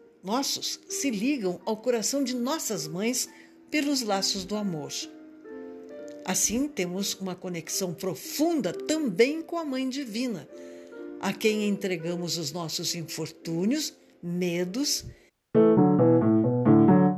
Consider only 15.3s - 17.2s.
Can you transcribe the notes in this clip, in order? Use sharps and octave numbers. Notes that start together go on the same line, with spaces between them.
E3 A3
D3 F#3
B2 E3
A2
B2
A2 D3
D3 F#3